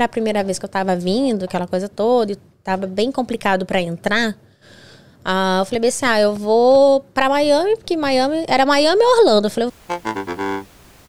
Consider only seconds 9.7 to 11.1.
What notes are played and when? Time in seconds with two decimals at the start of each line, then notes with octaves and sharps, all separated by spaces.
9.89 F3
10.05 A2
10.15 G2
10.27 F2
10.38 G2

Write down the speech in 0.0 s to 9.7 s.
a primeira vez que eu tava vindo, aquela coisa toda, e tava bem complicado pra entrar, ah, eu falei assim, ah, eu vou pra Miami, porque Miami, era Miami e Orlando. Eu falei, eu